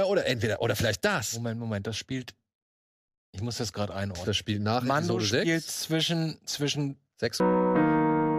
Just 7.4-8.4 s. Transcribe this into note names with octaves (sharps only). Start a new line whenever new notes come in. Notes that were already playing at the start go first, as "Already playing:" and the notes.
Already playing: F#3 B3 D#4
D#3 A#3 D#4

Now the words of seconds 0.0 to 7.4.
oder entweder, oder vielleicht das. Moment, Moment, das spielt. Ich muss das gerade einordnen. Das spielt nach Mando Episode spielt 6. zwischen, zwischen Sechs